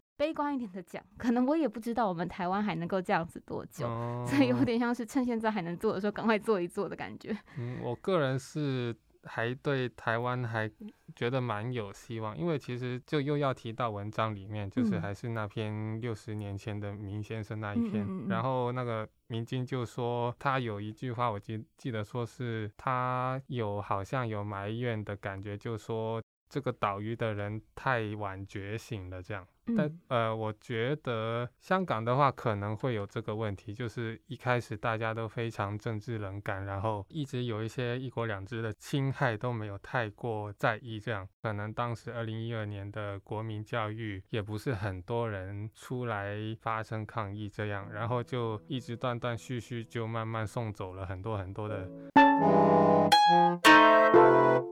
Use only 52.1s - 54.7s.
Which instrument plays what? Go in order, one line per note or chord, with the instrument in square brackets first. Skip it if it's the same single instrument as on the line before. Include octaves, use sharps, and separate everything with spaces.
[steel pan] C#4 A5
[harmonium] G2 E3 G#3
[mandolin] G#5
[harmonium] F3
[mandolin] A3 D#4 [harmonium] C5 E5
[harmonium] C3 B4 [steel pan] F4 A4